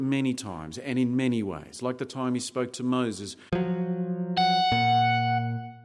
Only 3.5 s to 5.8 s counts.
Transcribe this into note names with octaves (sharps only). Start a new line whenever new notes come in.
F3 F#3
F#5
A#2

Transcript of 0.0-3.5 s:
many times and in many ways, like the time he spoke to Moses